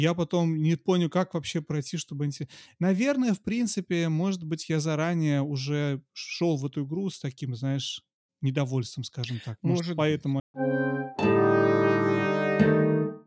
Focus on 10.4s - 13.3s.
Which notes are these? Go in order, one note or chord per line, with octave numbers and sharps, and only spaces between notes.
C#3 C4 G5
A2 D3 G3 D#4 G4 A5
D#3 A3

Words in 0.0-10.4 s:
я потом не понял, как вообще пройти, чтобы... Наверное, в принципе, может быть, я заранее уже шел в эту игру с таким, знаешь, недовольством, скажем так. Может, может поэтому